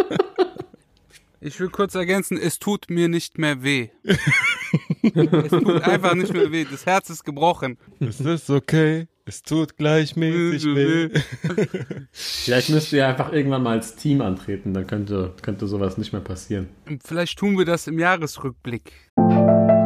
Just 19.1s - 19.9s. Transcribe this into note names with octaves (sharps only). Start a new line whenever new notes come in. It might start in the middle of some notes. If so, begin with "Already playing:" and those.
A2 F3 A3 G5
D5
E5
E5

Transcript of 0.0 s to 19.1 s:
Ich will kurz ergänzen, es tut mir nicht mehr weh. es tut einfach nicht mehr weh. Das Herz ist gebrochen. es ist okay. Es tut gleichmäßig weh. Vielleicht müsst ihr einfach irgendwann mal als Team antreten, dann könnte, könnte sowas nicht mehr passieren. Vielleicht tun wir das im Jahresrückblick.